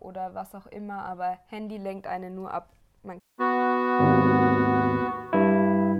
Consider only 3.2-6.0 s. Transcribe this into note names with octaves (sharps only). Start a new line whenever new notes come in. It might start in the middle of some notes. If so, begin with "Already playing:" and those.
B3 F#4
G#1 D#2
G2 E4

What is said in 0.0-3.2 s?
oder was auch immer. Aber Handy lenkt einen nur ab. Man